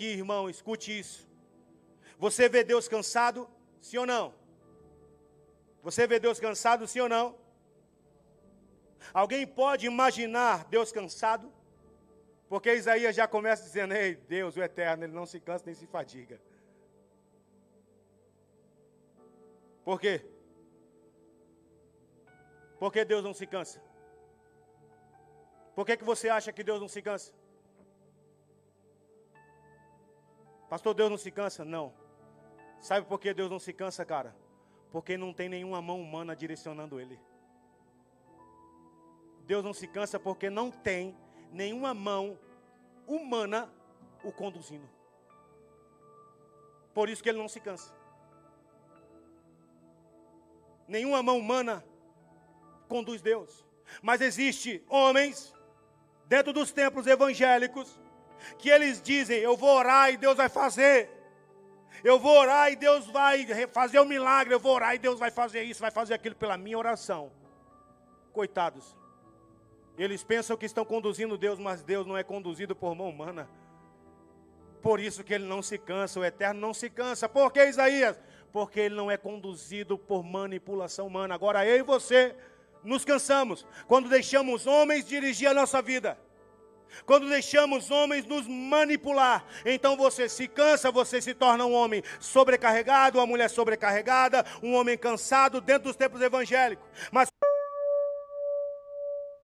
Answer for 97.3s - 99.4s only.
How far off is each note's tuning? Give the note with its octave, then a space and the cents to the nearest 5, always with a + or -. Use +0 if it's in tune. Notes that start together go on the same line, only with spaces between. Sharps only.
D5 -40